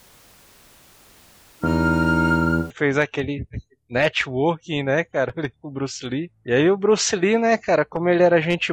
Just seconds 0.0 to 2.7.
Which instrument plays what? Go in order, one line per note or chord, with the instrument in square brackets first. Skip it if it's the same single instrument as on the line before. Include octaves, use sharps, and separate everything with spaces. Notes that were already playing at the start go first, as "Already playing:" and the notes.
[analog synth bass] E2 [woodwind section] D#4 F6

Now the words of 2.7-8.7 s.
fez aquele networking, né, cara, ali com o Bruce Lee. E aí o Bruce Lee, né, cara, como ele era gente